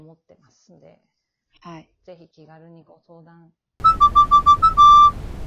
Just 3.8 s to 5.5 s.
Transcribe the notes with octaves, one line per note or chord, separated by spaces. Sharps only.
E6
D6
D6
D6
D6
E6
D6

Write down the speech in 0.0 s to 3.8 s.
思ってますんで、はい。ぜひ気軽にご相談